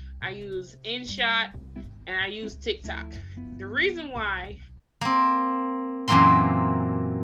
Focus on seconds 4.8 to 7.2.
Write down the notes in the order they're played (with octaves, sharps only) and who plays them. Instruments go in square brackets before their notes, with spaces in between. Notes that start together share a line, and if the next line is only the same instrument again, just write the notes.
[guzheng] A#3 C4
F#2 A#2 E3 A#3 C4 C6